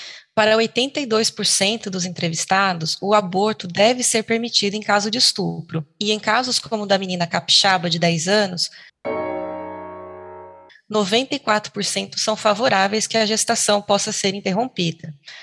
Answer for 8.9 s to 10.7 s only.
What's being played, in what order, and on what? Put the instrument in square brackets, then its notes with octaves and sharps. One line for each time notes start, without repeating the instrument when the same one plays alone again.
[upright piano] F#2 D#4 A4 C#5 G5 C#7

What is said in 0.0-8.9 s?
Para 82% dos entrevistados, o aborto deve ser permitido em caso de estupro. E em casos como o da menina capixaba de 10 anos,